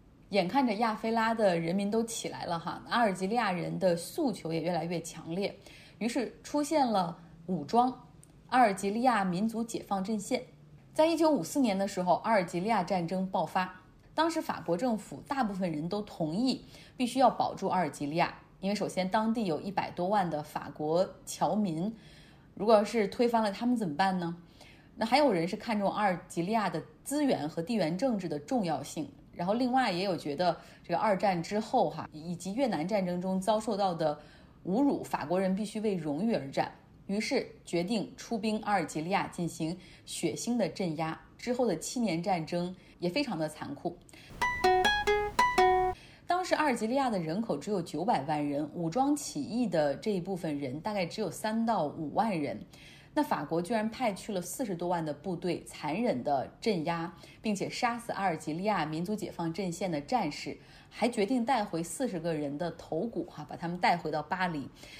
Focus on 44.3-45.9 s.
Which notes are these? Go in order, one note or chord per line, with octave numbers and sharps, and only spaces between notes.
B5
F#4
G#5
G#4
B5
F#4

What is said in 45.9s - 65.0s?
当时阿尔及利亚的人口只有九百万人，武装起义的这一部分人大概只有三到五万人。那法国居然派去了四十多万的部队，残忍的镇压，并且杀死阿尔及利亚民族解放阵线的战士，还决定带回四十个人的头骨，哈，把他们带回到巴黎。